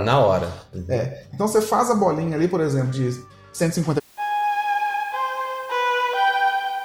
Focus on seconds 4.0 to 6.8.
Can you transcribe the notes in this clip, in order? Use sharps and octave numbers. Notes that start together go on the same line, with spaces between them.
G#5
C5
B4
G5